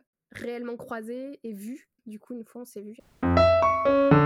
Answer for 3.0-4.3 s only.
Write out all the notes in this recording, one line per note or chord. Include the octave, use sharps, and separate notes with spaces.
F2
E5
C#6
C#4
D3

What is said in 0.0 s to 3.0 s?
réellement croisé et vu. Du coup, une fois, on s'est vu.